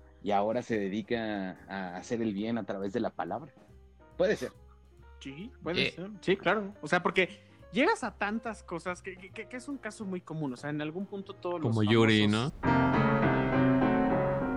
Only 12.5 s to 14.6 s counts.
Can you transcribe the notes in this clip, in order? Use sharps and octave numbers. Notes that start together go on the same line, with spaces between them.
F2 C3 D#3 A#3
C#2 C#3 A3 C#4
C2 C3 D#3
C3 F#3 C4
D#3 F#3 A3 C4 F#4
C#2 C#3 F#3
C4 F#4 A#4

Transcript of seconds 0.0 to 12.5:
y ahora se dedica a hacer el bien a través de la palabra. Puede ser. Sí, puede Eh. ser. Sí, claro. O sea, porque llegas a tantas cosas que, que- que- es un caso muy común. O sea, en algún punto todos Como los Yuri, ¿no?